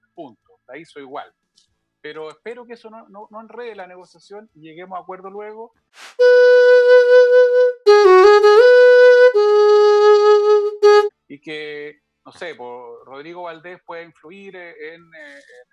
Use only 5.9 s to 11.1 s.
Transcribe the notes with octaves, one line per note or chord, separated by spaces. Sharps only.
B4
G#4
F#4
G#4
G#4
B4
G#4
G#4